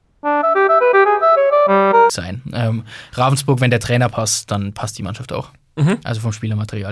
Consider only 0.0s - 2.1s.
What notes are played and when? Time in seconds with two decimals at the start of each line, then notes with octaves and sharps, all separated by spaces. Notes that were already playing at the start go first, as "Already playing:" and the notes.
0.24 D4
0.43 E5
0.55 G4
0.69 E5
0.81 B4
0.93 G4
1.05 G#4
1.22 E5
1.37 C#5
1.52 D5
1.68 G3
1.93 A#4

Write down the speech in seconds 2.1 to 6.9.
sein. Ähm, Ravensburg, wenn der Trainer passt, dann passt die Mannschaft auch. Mhm. Also vom Spielermaterial